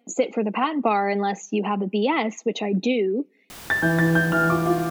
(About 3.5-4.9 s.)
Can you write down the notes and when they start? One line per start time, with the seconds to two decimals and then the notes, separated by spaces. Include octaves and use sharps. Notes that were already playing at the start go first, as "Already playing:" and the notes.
3.70 A6
3.82 E3 G6
3.99 E3 A6
4.15 E3 G6
4.32 E3 F6
4.49 F4 D6
4.66 F4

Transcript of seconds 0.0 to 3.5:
sit for the patent bar unless you have a BS, which I do.